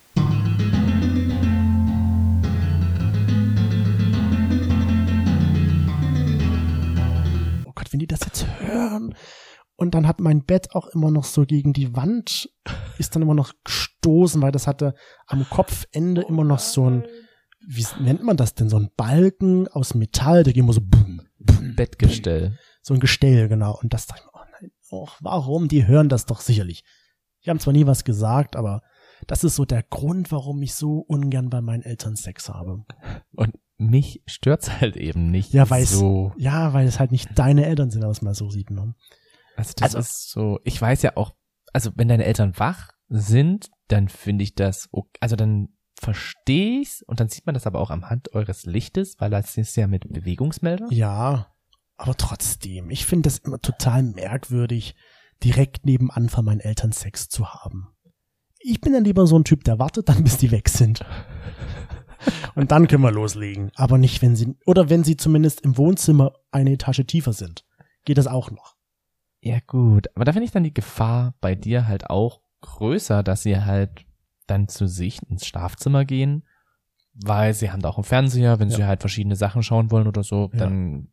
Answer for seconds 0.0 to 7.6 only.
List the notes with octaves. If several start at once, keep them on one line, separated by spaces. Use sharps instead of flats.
G#2 D3
E3
E3
E3 G#3
F2 C3 G#3 B3
A3 C4
B3 D4
C4
F2 C3 B3
A3 C4
F2 C3
F2 C3 E3 G#3
D3
E3
F3
G#2 E3
E3 G#3
G#3 B3
G#2 F3 A3
F3 A3
E3 G#3
F3 A3
F2 C3 G#3 B3
A3 C4
B3 D4
B3
F2 C3 A3 C4
B3
A3 C4
A3 C4
F2 D3 G#3 B3
F3 A3
E3 G#3
E3
F2 D3
C4
B3
A3
E2 B2 E3 G#3
E3
D3
E3
E2 B2 E3
D3
F3
E3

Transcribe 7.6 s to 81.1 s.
oh Gott, wenn die das jetzt hören. Und dann hat mein Bett auch immer noch so gegen die Wand, ist dann immer noch gestoßen, weil das hatte am Kopfende immer noch so ein, wie nennt man das denn, so ein Balken aus Metall, der geht immer so, boom, boom, Bettgestell. so ein Gestell, genau. Und das dachte ich mir, oh nein, oh, warum? Die hören das doch sicherlich. Die haben zwar nie was gesagt, aber das ist so der Grund, warum ich so ungern bei meinen Eltern Sex habe. Und mich stört's halt eben nicht Ja, weil es- so. Ja, weil es halt nicht deine Eltern sind, was man so sieht, ne? Also das Also- ist so, ich weiß ja auch, also wenn deine Eltern wach sind, dann finde ich das, ok- also dann verstehe ich's und dann sieht man das aber auch am Hand eures Lichtes, weil das ist ja mit Bewegungsmelder. Ja, aber trotzdem, ich finde das immer total merkwürdig, direkt nebenan von meinen Eltern Sex zu haben. Ich bin dann lieber so ein Typ, der wartet dann, bis die weg sind. Und dann können wir loslegen. Aber nicht, wenn sie, oder wenn sie zumindest im Wohnzimmer eine Etage tiefer sind. Geht das auch noch. Ja gut, aber da finde ich dann die Gefahr bei dir halt auch größer, dass sie halt dann zu sich ins Schlafzimmer gehen, weil sie haben da auch einen Fernseher, wenn sie Ja. halt verschiedene Sachen schauen wollen oder so, Ja. dann